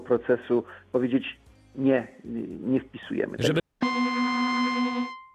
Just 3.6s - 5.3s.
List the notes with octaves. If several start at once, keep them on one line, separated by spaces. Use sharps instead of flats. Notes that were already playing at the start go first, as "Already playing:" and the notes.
B3 C6